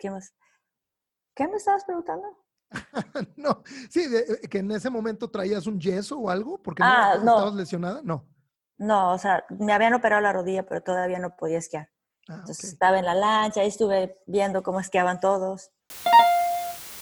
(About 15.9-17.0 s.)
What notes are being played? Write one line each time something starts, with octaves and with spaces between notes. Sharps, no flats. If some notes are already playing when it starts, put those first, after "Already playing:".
F5
A#5
F5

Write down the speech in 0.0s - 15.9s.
¿Qué, ¿Qué me estabas preguntando? no, sí, eh, que en ese momento traías un yeso o algo, porque ah, no, estabas lesionada, no. No, o sea, me habían operado la rodilla, pero todavía no podía esquiar. Ah, Entonces estaba en la lancha y estuve viendo cómo esquiaban todos,